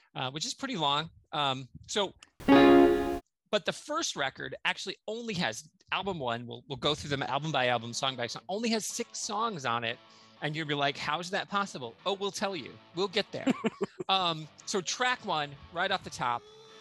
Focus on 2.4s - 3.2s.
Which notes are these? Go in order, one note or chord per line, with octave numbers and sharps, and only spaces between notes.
C#4 F4 G#4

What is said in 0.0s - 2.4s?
uh, which is pretty long. Um, so,